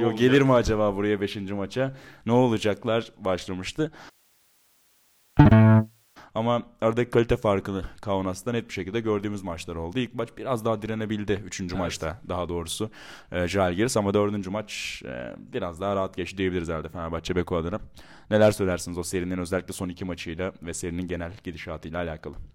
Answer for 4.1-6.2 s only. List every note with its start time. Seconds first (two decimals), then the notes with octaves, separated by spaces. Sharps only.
5.39 D3
5.45 G#2
5.51 A2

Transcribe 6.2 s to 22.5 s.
Ama aradaki kalite farkını Kaunas'ta net bir şekilde gördüğümüz maçlar oldu. İlk maç biraz daha direnebildi üçüncü evet. maçta. Daha daha doğrusu e, Jalgiris ama dördüncü maç e, biraz daha rahat geçti diyebiliriz herhalde Fenerbahçe Beko adına. Neler söylersiniz o serinin özellikle son iki maçıyla ve serinin genel gidişatıyla alakalı?